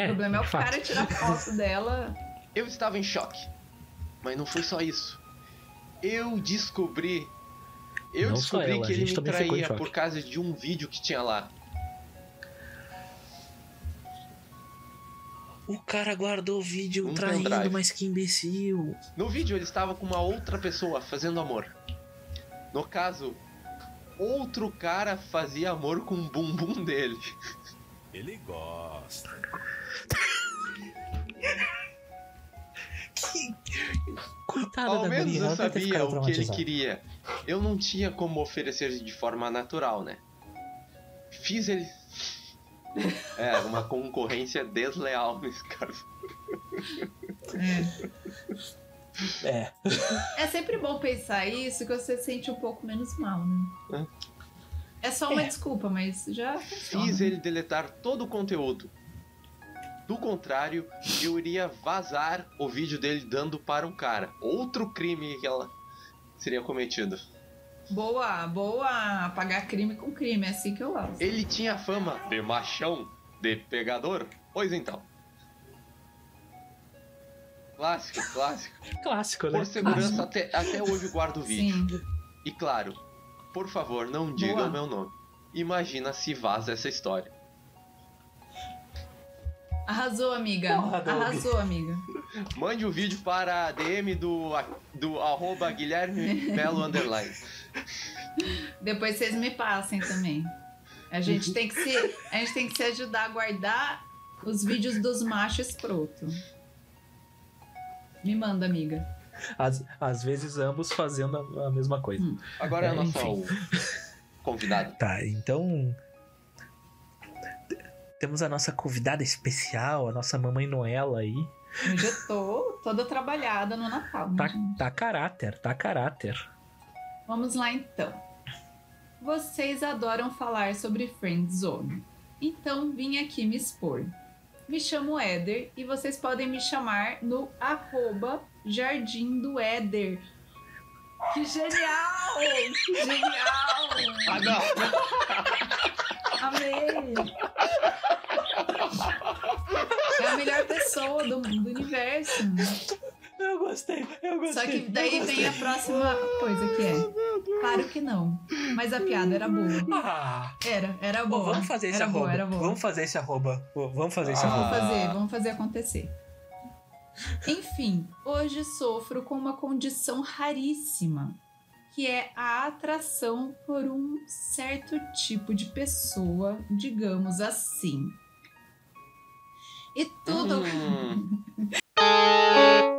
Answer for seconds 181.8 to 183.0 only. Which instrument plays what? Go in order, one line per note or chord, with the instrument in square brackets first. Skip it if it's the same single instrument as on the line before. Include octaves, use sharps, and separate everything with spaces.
[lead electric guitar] G#4 D#5 [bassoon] A4
[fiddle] C#4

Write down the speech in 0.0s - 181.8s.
o problema é o fato. cara tirar foto dela. Eu estava em choque. Mas não foi só isso. Eu descobri. Eu Não descobri ela, que ele me traía por causa de um vídeo que tinha lá. O cara guardou o vídeo Um traindo, pendrive. mas que imbecil. No vídeo ele estava com uma outra pessoa fazendo amor. No caso, outro cara fazia amor com o bumbum dele. Ele gosta. Coitada Ao da menos guria, eu sabia o que ele queria. Eu não tinha como oferecer de forma natural, né? Fiz ele. É, uma concorrência desleal nesse caso. É. É sempre bom pensar isso que você se sente um pouco menos mal, né? É só uma É. desculpa, mas já funciona. Fiz ele deletar todo o conteúdo. Do contrário, eu iria vazar o vídeo dele dando para um cara. Outro crime que ela seria cometido. Boa, boa apagar crime com crime, é assim que eu gosto. Ele tinha fama de machão, de pegador. Pois então. Clássico, clássico. Clássico, né? Por segurança, até, até hoje guardo o vídeo. Sim. E claro, por favor, não diga Boa. o meu nome. Imagina se vaza essa história. Arrasou, amiga. Porra. Arrasou, amiga. Mande o vídeo para a DM do, do arroba Guilherme Melo Underline. Depois vocês me passem também. A gente tem que se, a gente tem que se ajudar a guardar os vídeos dos machos escroto. Me manda, amiga. Às, às vezes ambos fazendo a, a mesma coisa. Hum. Agora é a É, nossa enfim. convidada. Tá, então. Temos a nossa convidada especial, a nossa mamãe Noela aí. Hoje eu tô toda trabalhada no Natal. né, Tá, gente? tá caráter, tá caráter. Vamos lá então. Vocês adoram falar sobre Friendzone. Então vim aqui me expor. Me chamo Éder e vocês podem me chamar no arroba Jardim do Éder. Que genial! Que genial! Ah, não! Amei! É a melhor pessoa do, do universo. Eu gostei, eu Só que daí vem a próxima coisa que é. Claro que não. Mas a piada era boa. Ah, Era, era bom, boa. vamos fazer esse era arroba. boa, era boa. Vamos fazer esse arroba. Vamos fazer esse Ah. arroba. Vamos fazer, vamos fazer acontecer. Enfim, hoje sofro com uma condição raríssima, que é a atração por um certo tipo de pessoa, digamos assim. E tudo, Hum,